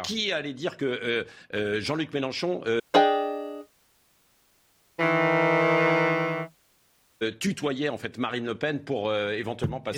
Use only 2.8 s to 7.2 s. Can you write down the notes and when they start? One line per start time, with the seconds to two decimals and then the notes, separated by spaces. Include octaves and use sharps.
2.94 D4 G#4 D#5 G5
5.00 D#3 E3